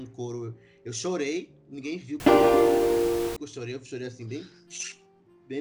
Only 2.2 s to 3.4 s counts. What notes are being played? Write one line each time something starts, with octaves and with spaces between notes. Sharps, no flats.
D4 F4 G4 A#4